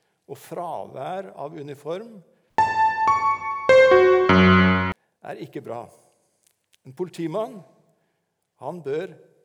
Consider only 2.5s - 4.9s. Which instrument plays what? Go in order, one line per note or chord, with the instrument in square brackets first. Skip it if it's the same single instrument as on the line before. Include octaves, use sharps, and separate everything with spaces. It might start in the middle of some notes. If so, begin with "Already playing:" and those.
[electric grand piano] A5
C#6
C5
F#4
F#2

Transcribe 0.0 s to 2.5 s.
Og fravær av uniform